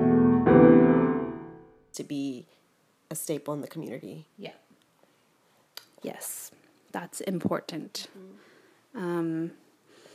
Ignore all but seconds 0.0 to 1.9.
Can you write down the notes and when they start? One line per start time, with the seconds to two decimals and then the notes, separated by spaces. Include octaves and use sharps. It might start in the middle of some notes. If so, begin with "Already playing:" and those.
Already playing: E2 B2 A3
0.46 D2 C3 E3 B3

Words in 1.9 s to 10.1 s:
to be a staple in the community. Yeah. Yes, that's important. Mm-hmm. Um,